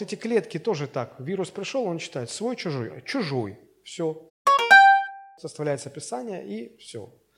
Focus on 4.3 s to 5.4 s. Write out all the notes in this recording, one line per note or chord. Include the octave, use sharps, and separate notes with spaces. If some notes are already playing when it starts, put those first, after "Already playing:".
C#5
A#4
G5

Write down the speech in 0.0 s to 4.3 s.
эти клетки тоже так. Вирус пришел, он читает свой-чужой, чужой. Все,